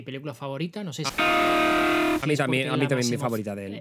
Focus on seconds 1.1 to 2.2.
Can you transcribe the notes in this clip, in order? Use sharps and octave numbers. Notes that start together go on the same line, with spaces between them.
D#4 F4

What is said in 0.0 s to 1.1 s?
película favorita. No sé si